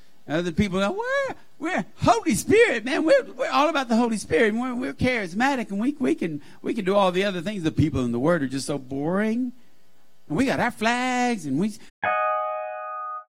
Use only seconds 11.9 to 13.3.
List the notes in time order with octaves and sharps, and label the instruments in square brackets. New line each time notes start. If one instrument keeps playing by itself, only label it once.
[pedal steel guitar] D#5 F#5 G#5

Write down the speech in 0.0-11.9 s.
Other people go, where? We're Holy Spirit, man. We're, we're all about the Holy Spirit. We're, we're charismatic, and we, we can we can do all the other things. The people in the Word are just so boring. And we got our flags, and we